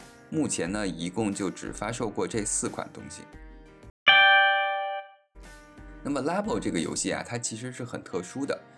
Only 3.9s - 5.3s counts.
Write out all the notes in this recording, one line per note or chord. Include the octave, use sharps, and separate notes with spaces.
D5 G5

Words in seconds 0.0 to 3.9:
目前呢，一共就只发售过这四款东西。